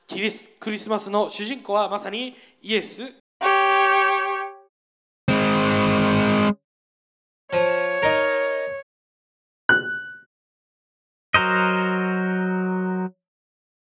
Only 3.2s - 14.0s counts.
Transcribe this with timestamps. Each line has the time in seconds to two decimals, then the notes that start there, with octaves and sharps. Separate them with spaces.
3.41 G4 C#5
5.28 G#3 C4
7.53 F3 C#5
8.02 D#4 A#4
9.69 F#6
11.34 F#3 F#4 A#4 C5 D#5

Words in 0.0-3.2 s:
キリスクリスマスの主人公はまさにイエス・